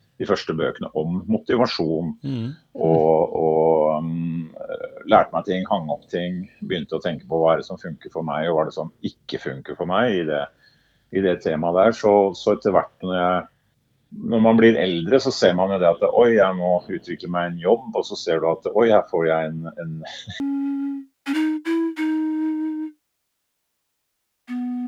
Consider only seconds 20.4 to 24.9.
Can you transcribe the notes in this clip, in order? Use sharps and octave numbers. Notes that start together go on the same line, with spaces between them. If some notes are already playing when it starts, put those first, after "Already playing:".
Already playing: C#4
C#4
D#4
E4
D#4
B3